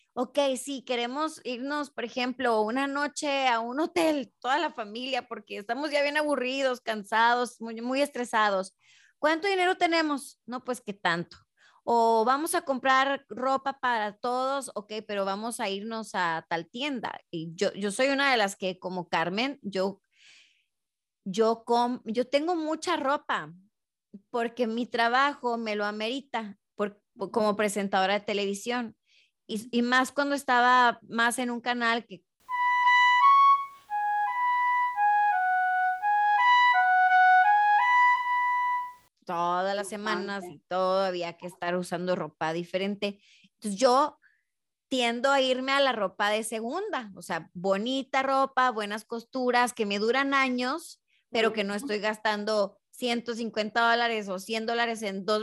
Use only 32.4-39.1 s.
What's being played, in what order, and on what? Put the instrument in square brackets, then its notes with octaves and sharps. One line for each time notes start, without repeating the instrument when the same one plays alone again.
[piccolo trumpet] B5
B5
C#6
G#5
B5
G#5
F#5
G#5
B5
F#5
F#5
G#5
B5
B5